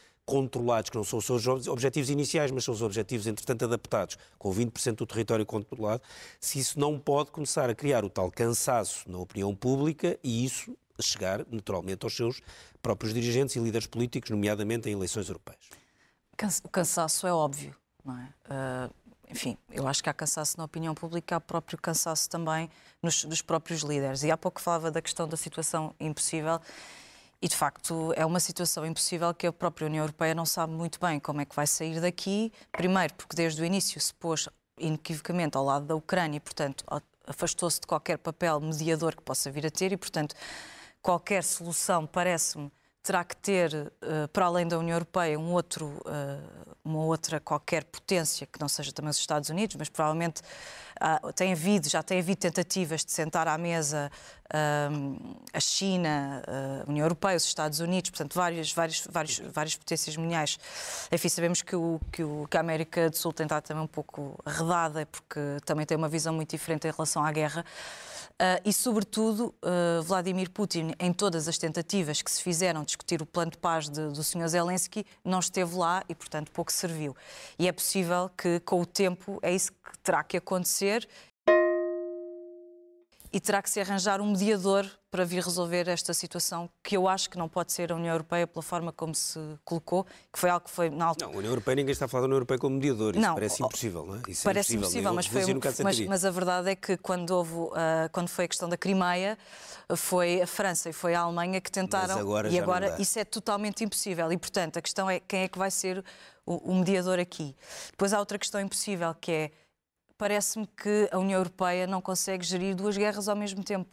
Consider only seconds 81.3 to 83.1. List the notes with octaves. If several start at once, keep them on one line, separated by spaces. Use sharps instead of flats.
F4 D#5